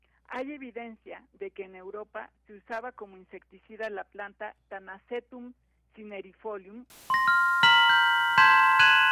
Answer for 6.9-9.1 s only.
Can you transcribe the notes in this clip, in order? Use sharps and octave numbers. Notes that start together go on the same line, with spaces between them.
C6 A#6
F6
A#5 F6 B6 F#7
G6
A5 C6 G6 G#6 B6 E7
F#6 G#6 D#7 E7 F#7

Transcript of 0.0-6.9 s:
hay evidencia de que en Europa se usaba como insecticida la planta Tanacetum cinerifolium